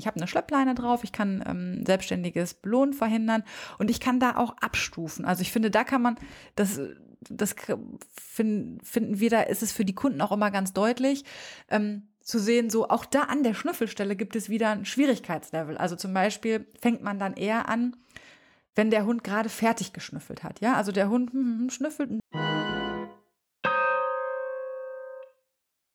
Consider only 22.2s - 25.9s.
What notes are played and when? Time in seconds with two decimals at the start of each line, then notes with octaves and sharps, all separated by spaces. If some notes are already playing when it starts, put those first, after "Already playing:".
22.34 D#3 G#3 B3 F4 B5 F#6
22.69 A1
23.65 C5 C#5 A#5 D#6 G6